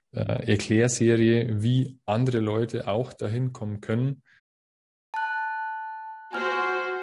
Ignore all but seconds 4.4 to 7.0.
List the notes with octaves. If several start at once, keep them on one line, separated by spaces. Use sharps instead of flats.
A5 F#6
F#4 C5 G#5 F6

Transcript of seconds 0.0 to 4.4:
äh, Erklärserie, wie andere Leute auch dahin kommen können,